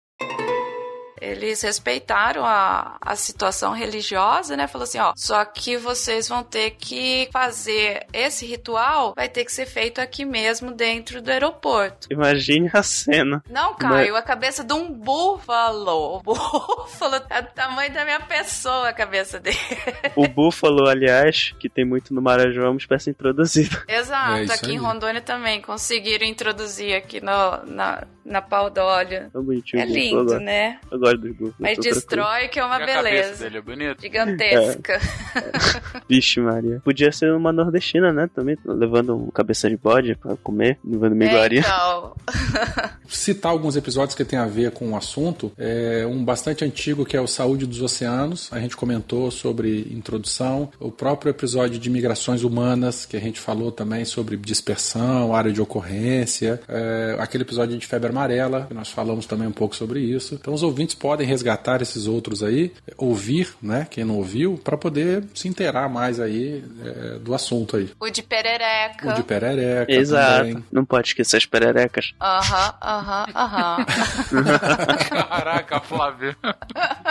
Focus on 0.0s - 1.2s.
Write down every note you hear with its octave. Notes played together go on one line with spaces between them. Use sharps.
C5
A#5
A4
B4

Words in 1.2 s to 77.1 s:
Eles respeitaram a, a situação religiosa, né? Falou assim, ó, só que vocês vão ter que fazer esse ritual, vai ter que ser feito aqui mesmo dentro do aeroporto. Imagine a cena. Não, Caio, a cabeça de um búfalo. O búfalo é o tamanho da minha pessoa, a cabeça dele. O búfalo, aliás, que tem muito no Marajó, é uma espécie introduzida. Exato, É aqui aí. em Rondônia também conseguiram introduzir aqui no, na, na. Tão bonitinho É o búfalo. eu lindo, gosto. né? Eu gosto dos búfalos. Mas tranquilo. destrói que é uma E a cabeça beleza. dele é bonito? Gigantesca. Vixe, Maria. Podia ser uma nordestina, né? Também, levando um cabeça de bode pra comer, levando É, miguaria. então, citar alguns episódios que tem a ver com o assunto. É um bastante antigo que é o Saúde dos Oceanos. A gente comentou sobre introdução. O próprio episódio de migrações humanas, que a gente falou também sobre dispersão, área de ocorrência. É, aquele episódio de febre amarela, que nós falamos também um pouco sobre isso. Então os ouvintes podem resgatar esses outros aí, ouvir, né? Quem não ouviu, para poder se inteirar mais aí é, do assunto aí. o de perereca. O de perereca Exato. também. Não pode esquecer as pererecas. Aham, aham, aham. Caraca, Flávio.